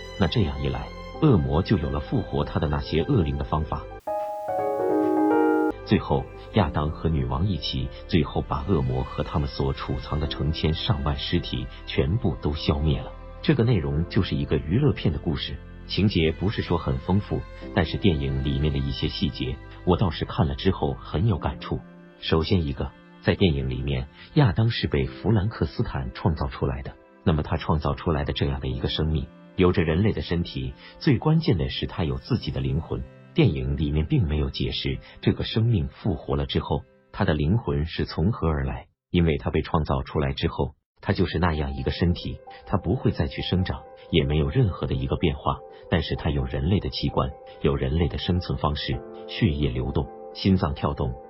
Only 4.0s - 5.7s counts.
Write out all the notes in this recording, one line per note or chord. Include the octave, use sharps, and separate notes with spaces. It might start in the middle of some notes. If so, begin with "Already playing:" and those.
D#5 G#5
C#5 F#5
G#4 C#5
F#4 A#4
D#4 G#4
F#4
D#4 G#4
F#4 A#4